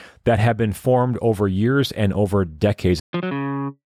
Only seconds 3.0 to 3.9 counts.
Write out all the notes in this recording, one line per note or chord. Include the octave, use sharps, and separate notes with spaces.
F3
F#3
C#3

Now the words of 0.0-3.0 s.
that have been formed over years and over decades.